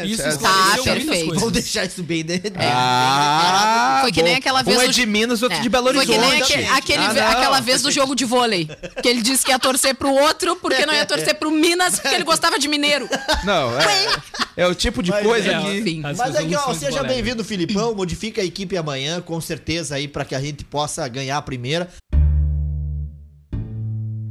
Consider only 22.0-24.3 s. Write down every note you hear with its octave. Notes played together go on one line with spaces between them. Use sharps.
D2
A2